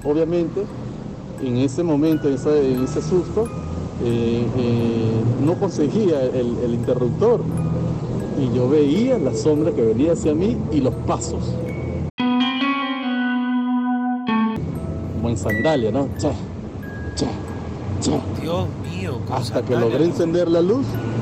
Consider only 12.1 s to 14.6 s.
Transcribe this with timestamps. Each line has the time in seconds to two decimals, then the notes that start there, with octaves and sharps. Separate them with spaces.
12.20 B3
12.40 C4
12.61 C#4
12.82 C4
13.03 B3
14.28 A3